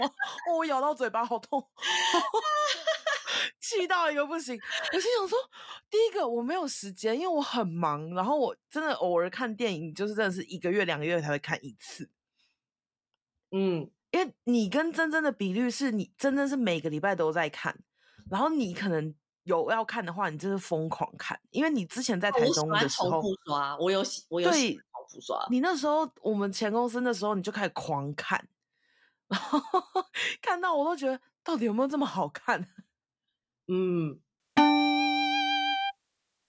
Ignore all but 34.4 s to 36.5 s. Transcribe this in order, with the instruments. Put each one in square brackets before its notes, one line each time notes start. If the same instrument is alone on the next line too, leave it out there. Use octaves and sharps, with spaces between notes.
[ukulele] D4 [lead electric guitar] G5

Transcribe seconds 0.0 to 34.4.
哦，我咬到嘴巴好痛，气到一个不行。我心想说，第一个我没有时间，因为我很忙，然后我真的偶尔看电影，就是真的是一个月、两个月才会看一次。嗯，因为你跟真真的比率是你真真是每个礼拜都在看，然后你可能。有要看的话，你真是疯狂看，因为你之前在台中的时候，重复刷，我有我有重复刷。你那时候我们前公司那时候，你就开始狂看，然后看到我都觉得到底有没有这么好看？嗯，